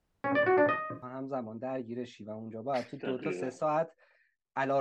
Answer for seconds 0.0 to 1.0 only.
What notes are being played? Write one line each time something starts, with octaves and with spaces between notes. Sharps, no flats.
C#4
D5
F#4
D4
D#5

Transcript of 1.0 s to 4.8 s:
همزمان درگیرشی و اونجا باید تو دو تا سه ساعت علا